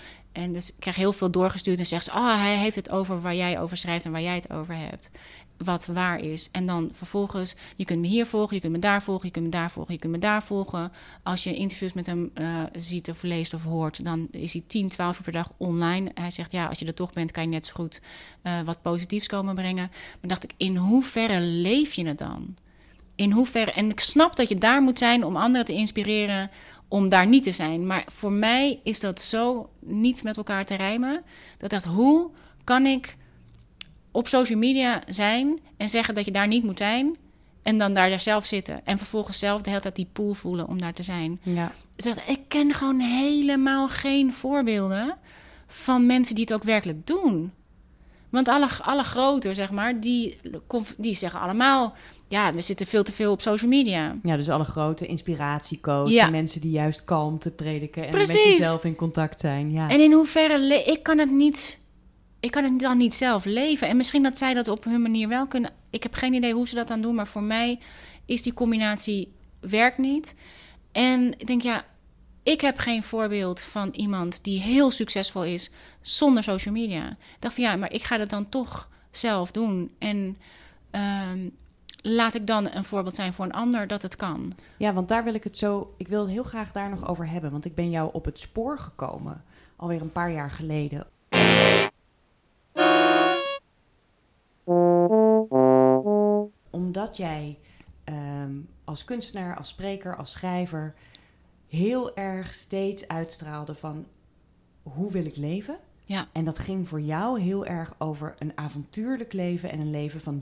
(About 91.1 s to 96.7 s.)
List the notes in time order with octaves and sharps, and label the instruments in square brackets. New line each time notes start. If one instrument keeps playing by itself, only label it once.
[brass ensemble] A#1 F2 [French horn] G#2 [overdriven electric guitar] C4 G4
[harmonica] E3 D#4 [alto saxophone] F4 [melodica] F#4 [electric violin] C#5
[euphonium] F3
A3
C3
G#3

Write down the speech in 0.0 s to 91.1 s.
En dus ik krijg heel veel doorgestuurd en zegt ze: Oh, hij heeft het over waar jij over schrijft en waar jij het over hebt. Wat waar is. En dan vervolgens, je kunt me hier volgen, je kunt me daar volgen, je kunt me daar volgen, je kunt me daar volgen. Als je interviews met hem uh, ziet of leest of hoort, dan is hij 10, 12 uur per dag online. Hij zegt, ja, als je er toch bent, kan je net zo goed uh, wat positiefs komen brengen. Maar dacht ik, in hoeverre leef je het dan? In hoeverre, en ik snap dat je daar moet zijn om anderen te inspireren om daar niet te zijn. Maar voor mij is dat zo niet met elkaar te rijmen. Dat dacht, hoe kan ik op social media zijn en zeggen dat je daar niet moet zijn. En dan daar zelf zitten. En vervolgens zelf de hele tijd die pool voelen om daar te zijn. Ja. Zegt, ik ken gewoon helemaal geen voorbeelden van mensen die het ook werkelijk doen. Want alle, alle groter, zeg maar, die, die zeggen allemaal... ja, we zitten veel te veel op social media. Ja, dus alle grote inspiratiecoaches... Ja. mensen die juist kalmte prediken... en Precies. met jezelf in contact zijn. Ja. En in hoeverre... Ik kan het niet... Ik kan het dan niet zelf leven. En misschien dat zij dat op hun manier wel kunnen. Ik heb geen idee hoe ze dat dan doen. Maar voor mij is die combinatie... werkt niet. En ik denk, ja... Ik heb geen voorbeeld van iemand die heel succesvol is zonder social media. Ik dacht van ja, maar ik ga dat dan toch zelf doen. En ehm, laat ik dan een voorbeeld zijn voor een ander dat het kan. Ja, want daar wil ik het zo. Ik wil heel graag daar nog over hebben. Want ik ben jou op het spoor gekomen. alweer een paar jaar geleden.